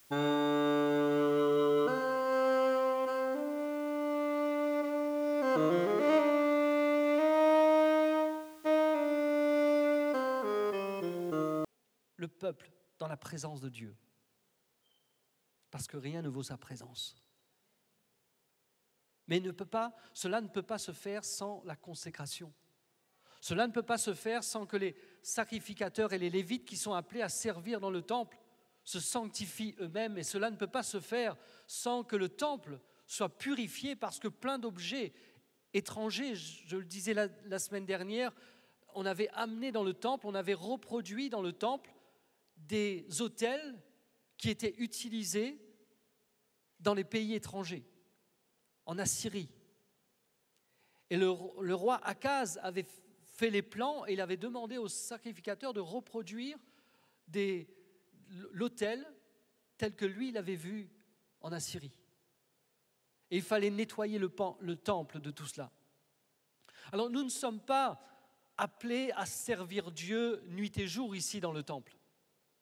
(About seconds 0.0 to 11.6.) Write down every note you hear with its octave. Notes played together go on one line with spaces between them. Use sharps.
D3
C4
C4
D4
D4
C4
D#3
F3
G#3
D4
D#4
D4
D#4
D#4
D4
C4
G#3
G3
F3
D#3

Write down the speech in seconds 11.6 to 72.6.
le peuple dans la présence de Dieu. Parce que rien ne vaut sa présence. Mais ne peut cela ne peut pas se faire sans la consécration. Cela ne peut pas se faire sans que les sacrificateurs et les lévites qui sont appelés à servir dans le temple se sanctifient eux-mêmes. Et cela ne peut pas se faire sans que le temple soit purifié parce que plein d'objets étrangers, je le disais la, semaine dernière, on avait amené dans le temple, on avait reproduit dans le temple des hôtels qui étaient utilisés dans les pays étrangers, en Assyrie. Et le, roi Akaz avait fait les plans et il avait demandé aux sacrificateurs de reproduire l'autel tel que lui l'avait vu en Assyrie. Et il fallait nettoyer le, le temple de tout cela. Alors nous ne sommes pas appelés à servir Dieu nuit et jour ici dans le temple.